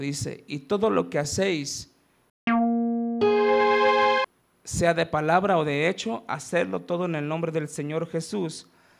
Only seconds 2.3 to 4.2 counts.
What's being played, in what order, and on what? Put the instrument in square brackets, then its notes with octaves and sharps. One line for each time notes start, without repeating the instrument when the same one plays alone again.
[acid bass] A#3
[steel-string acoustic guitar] G#4 [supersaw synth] C5 G#5 C6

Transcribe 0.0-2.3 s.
dice, y todo lo que hacéis,